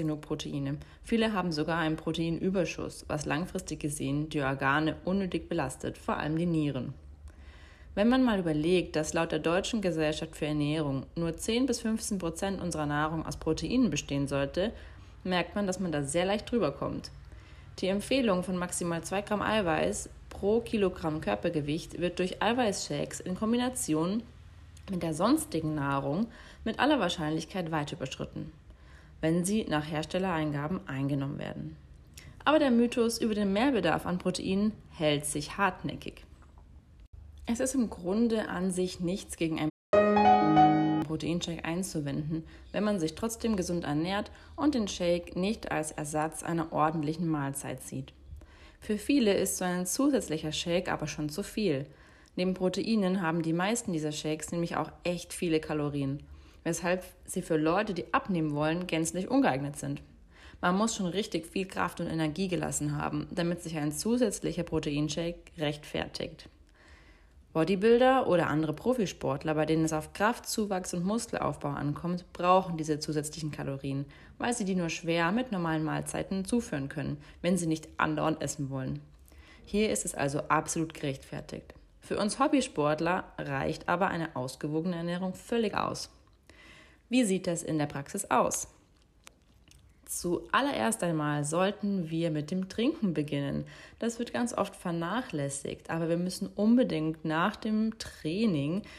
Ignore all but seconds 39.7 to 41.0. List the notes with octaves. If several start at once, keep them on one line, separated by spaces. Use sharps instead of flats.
G#3 D#5
G#5
F#5
D#3
F#5